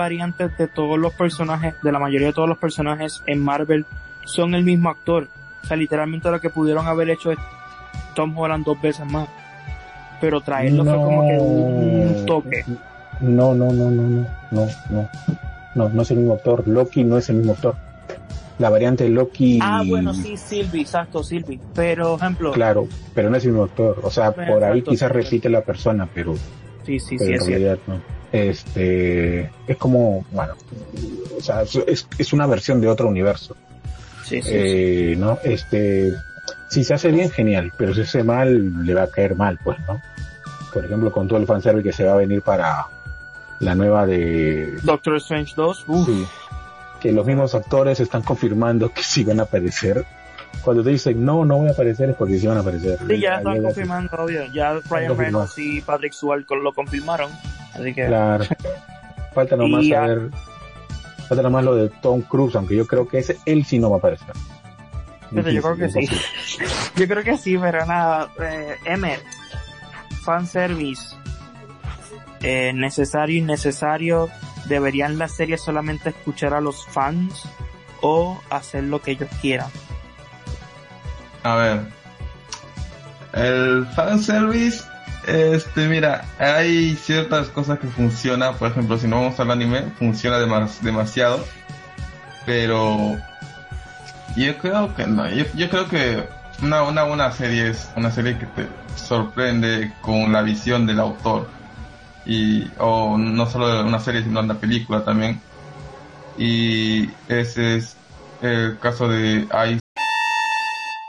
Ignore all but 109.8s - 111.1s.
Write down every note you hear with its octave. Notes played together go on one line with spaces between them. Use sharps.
A5 A#5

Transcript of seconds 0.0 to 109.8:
variantes de todos los personajes, de la mayoría de todos los personajes en Marvel son el mismo actor. O sea, literalmente lo que pudieron haber hecho es Tom Holland dos veces más. Pero traerlo fue como que un toque. No, no, no, no, no, no, no, no, no es el mismo actor. Loki no es el mismo actor. La variante de Loki. Ah, bueno, sí, Sylvie, exacto, Sylvie. Pero, ejemplo, Claro, pero no es el mismo actor. O sea, por ahí quizás repite la persona, pero sí, sí, sí, pero es en cierto. realidad no. Este, es como, bueno, o sea, es, es una versión de otro universo. Sí, sí, sí. Eh, ¿no? Este, si se hace bien, genial, pero si se hace mal, le va a caer mal, pues, ¿no? Por ejemplo, con todo el fanservice que se va a venir para la nueva de, Doctor Strange 2, uff. sí, que los mismos actores están confirmando que sí van a aparecer. Cuando te dicen, no, no voy a aparecer, es porque sí van a aparecer. Sí, ya están confirmando, obvio. Ya Ryan. Reynolds y Patrick Stewart lo confirmaron. Así que, Claro. Falta nomás Y, saber, falta nomás lo de Tom Cruise, aunque yo creo que ese, él sí no va a aparecer. Yo creo que sí. Yo creo que sí, pero nada. Eh, M, fanservice. Eh, necesario, innecesario. ¿Deberían las series solamente escuchar a los fans o hacer lo que ellos quieran? A ver. el fanservice, este, mira, hay ciertas cosas que funcionan, por ejemplo, si no vamos al anime, funciona demas- demasiado, pero yo creo que no, yo, yo creo que una, una buena serie es una serie que te sorprende con la visión del autor, y, o no solo una serie, sino una película también, y ese es el caso de, hay